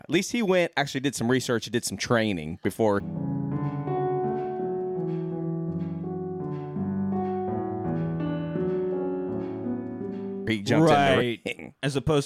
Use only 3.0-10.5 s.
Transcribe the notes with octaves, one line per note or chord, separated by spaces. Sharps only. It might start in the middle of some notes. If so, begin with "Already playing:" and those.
Already playing: E2 G2
C#3
D3
F#4
A3
F#3
E3
E3
F#2
F#4
D3
G2
F#4
A2
E2
D4
F#3
C#4
A2
B3
G3